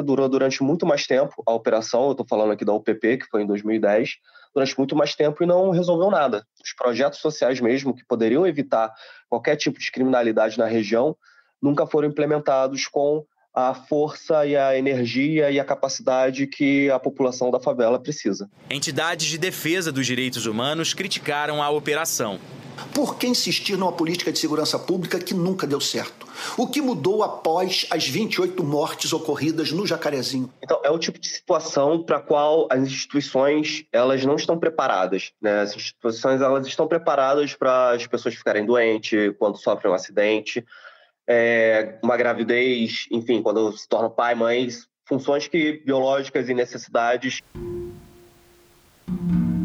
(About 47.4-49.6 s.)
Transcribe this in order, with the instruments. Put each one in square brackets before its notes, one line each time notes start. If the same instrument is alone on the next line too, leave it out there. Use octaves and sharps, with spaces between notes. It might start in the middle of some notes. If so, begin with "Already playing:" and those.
[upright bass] F4
F3
A#3 D#4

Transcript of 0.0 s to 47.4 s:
durou durante muito mais tempo a operação, eu estou falando aqui da UPP, que foi em 2010, durante muito mais tempo e não resolveu nada. Os projetos sociais mesmo, que poderiam evitar qualquer tipo de criminalidade na região, nunca foram implementados com a força e a energia e a capacidade que a população da favela precisa. Entidades de defesa dos direitos humanos criticaram a operação. Por que insistir numa política de segurança pública que nunca deu certo? O que mudou após as 28 mortes ocorridas no Jacarezinho? Então, é o tipo de situação para a qual as instituições elas não estão preparadas. Né? As instituições elas estão preparadas para as pessoas ficarem doentes quando sofrem um acidente, é, uma gravidez, enfim, quando se torna pai, mãe, funções que, biológicas e necessidades